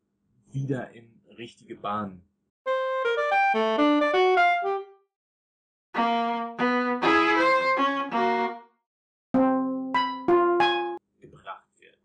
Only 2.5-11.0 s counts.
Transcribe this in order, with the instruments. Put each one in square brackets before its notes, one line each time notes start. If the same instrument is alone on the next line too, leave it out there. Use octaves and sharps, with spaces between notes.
[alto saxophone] C5
A#4
D5
G5
A3
D4
D5
F#4
F5
G4
[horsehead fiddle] A#3
B3
E4 G#4
C5
C#4
A#3 F#4
[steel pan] C4
B5
F4
G#5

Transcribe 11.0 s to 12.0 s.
gebracht wird.